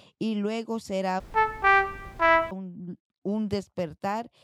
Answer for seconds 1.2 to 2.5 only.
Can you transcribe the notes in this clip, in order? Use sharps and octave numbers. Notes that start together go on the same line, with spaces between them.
A4
G4
E4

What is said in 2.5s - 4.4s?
un, un despertar